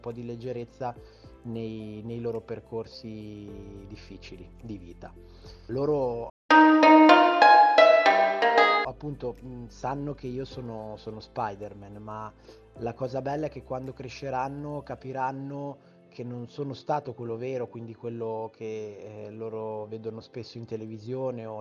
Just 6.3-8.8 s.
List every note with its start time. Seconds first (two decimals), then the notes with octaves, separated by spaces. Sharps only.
6.50 D#4
6.83 D#4
7.09 F4
7.42 G#5
7.78 E5
8.06 G3
8.42 A#3
8.58 G#4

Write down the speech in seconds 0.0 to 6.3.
po' di leggerezza nei, nei loro percorsi difficili di vita. Loro